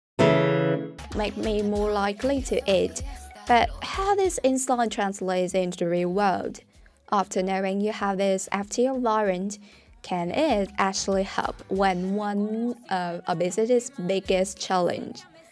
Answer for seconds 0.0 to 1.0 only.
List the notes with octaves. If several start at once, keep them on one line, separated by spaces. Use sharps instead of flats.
C#3 E3 A3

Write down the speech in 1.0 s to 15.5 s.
make me more likely to eat. But how this insight translates into the real world? After knowing you have this FTO variant, can it actually help when one uh, of obesity's biggest challenge,